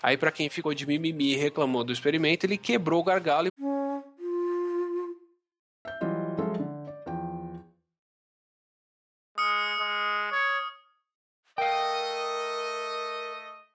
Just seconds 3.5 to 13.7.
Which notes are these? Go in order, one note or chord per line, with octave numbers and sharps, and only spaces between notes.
C#4
F4
E5 G6
E3 F#3 G3 F4 D#5
F3 F#3 G#3 F4 A4 E5
D3
D5
E2 F3 G5
G#3 D#6 F6 C#7
G#3
C#5
A3 A#4 D#5 F5 G5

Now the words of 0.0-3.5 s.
Aí para quem ficou de mimimi e reclamou do experimento, ele quebrou o gargalo e